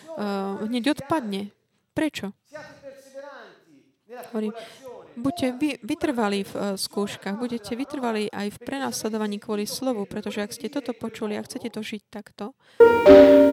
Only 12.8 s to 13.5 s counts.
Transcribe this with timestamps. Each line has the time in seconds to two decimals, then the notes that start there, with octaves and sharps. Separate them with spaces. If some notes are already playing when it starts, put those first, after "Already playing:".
Already playing: A#4
13.06 C#4 G4 D5